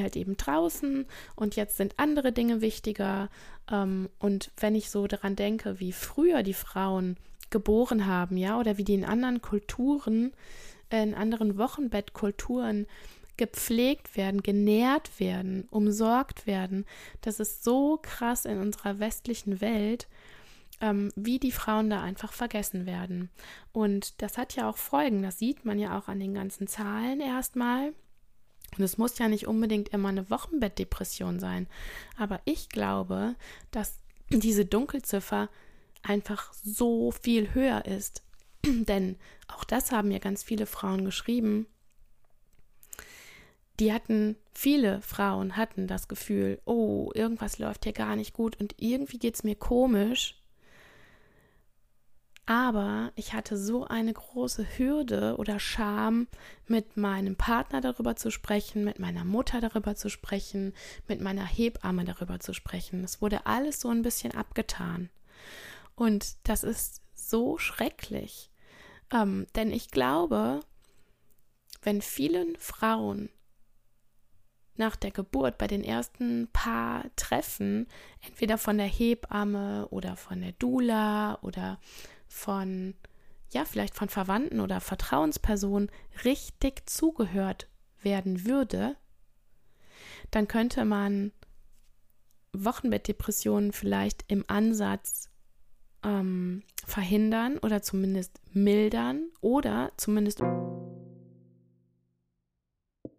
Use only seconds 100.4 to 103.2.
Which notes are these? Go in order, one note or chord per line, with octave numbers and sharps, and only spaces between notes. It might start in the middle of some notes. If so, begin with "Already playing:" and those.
B2 F3 F4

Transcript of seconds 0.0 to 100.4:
halt eben draußen und jetzt sind andere Dinge wichtiger. Ähm, und wenn ich so daran denke, wie früher die Frauen geboren haben, ja, oder wie die in anderen Kulturen, in anderen Wochenbettkulturen gepflegt werden, genährt werden, umsorgt werden, das ist so krass in unserer westlichen Welt, ähm, wie die Frauen da einfach vergessen werden. Und das hat ja auch Folgen, das sieht man ja auch an den ganzen Zahlen erstmal. Und es muss ja nicht unbedingt immer eine Wochenbettdepression sein. Aber ich glaube, dass diese Dunkelziffer einfach so viel höher ist. Denn auch das haben ja ganz viele Frauen geschrieben. Die hatten, viele Frauen hatten das Gefühl, oh, irgendwas läuft hier gar nicht gut und irgendwie geht es mir komisch. Aber ich hatte so eine große Hürde oder Scham, mit meinem Partner darüber zu sprechen, mit meiner Mutter darüber zu sprechen, mit meiner Hebamme darüber zu sprechen. Es wurde alles so ein bisschen abgetan. Und das ist so schrecklich. Ähm, denn ich glaube, wenn vielen Frauen nach der Geburt bei den ersten paar Treffen, entweder von der Hebamme oder von der Dula oder von, ja, vielleicht von Verwandten oder Vertrauenspersonen richtig zugehört werden würde, dann könnte man Wochenbettdepressionen vielleicht im Ansatz ähm, verhindern oder zumindest mildern oder zumindest